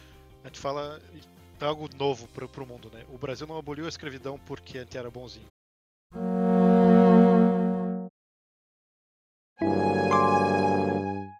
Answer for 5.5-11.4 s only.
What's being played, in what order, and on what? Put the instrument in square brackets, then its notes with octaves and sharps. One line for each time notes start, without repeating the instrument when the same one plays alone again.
[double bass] F#3 A#3
[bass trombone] G2 [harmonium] D3 F#3 A#3 [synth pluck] E4 [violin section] G#5
[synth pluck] C6 D6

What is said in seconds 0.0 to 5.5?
a gente fala é algo novo para o mundo, né? O Brasil não aboliu a escravidão porque a gente era bonzinho.